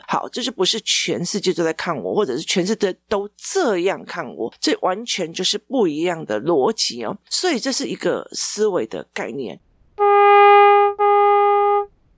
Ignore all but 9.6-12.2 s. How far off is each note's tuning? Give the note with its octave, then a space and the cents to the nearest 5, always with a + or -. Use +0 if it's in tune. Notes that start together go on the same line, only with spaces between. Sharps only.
G#4 -35
G#4 -30